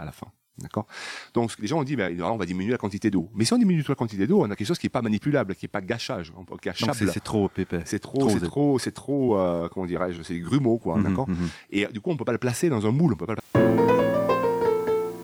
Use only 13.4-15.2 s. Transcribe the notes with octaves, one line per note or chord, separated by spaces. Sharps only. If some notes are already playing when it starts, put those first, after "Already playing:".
A#1 A2 F3 A3 C4 C#5
A#4
B4
C#5
D5
C5
A#4
A#4
A4
A4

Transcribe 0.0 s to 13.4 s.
la fin. D'accord? Donc les gens ont dit ben on va diminuer la quantité d'eau. Mais si on diminue la quantité d'eau, on a quelque chose qui est pas manipulable, qui est pas gâchage, gâchable. C'est trop épais. C'est trop, c'est trop, c'est trop, euh, comment dirais-je, c'est grumeaux quoi, mm -hmm, d'accord? mm -hmm. Et du coup on peut pas le placer dans un moule, on peut pas le